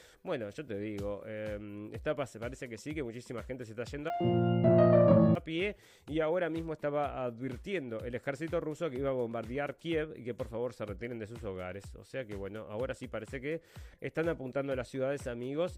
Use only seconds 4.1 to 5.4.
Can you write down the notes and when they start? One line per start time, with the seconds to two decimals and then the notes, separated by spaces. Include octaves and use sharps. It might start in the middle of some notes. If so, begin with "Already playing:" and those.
Already playing: F5
4.20 A#2 F3
4.64 A#2 F3 E5
4.78 D#5
4.93 D5
5.08 A2 E3 C#5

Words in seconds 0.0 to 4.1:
Bueno, yo te digo, eh, está, parece que sí, que muchísima gente se está yendo